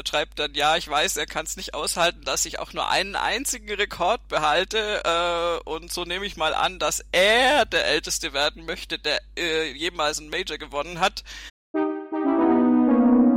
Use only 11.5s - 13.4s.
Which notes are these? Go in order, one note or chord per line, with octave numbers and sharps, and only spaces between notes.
D#4 G4
D#4 G4
C#4 E4
B3 D#4
B3 D#4
D#4
A#3 C#4